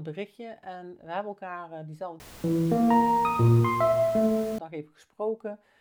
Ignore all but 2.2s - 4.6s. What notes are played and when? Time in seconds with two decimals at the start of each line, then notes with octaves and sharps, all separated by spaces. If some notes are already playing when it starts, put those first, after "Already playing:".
2.44 E3
2.72 A#3
2.90 A#5
3.25 D#6
3.39 A#2
3.64 C6
3.80 E5
4.15 A3